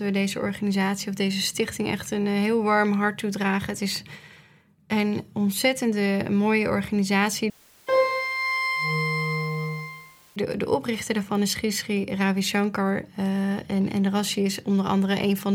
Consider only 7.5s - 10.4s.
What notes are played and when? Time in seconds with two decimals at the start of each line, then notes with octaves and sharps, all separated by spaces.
7.89 C5 C6
8.75 D#3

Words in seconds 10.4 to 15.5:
De, de oprichter daarvan is Gishri Ravi Shankar. Uh, en, en Rashi is onder andere een van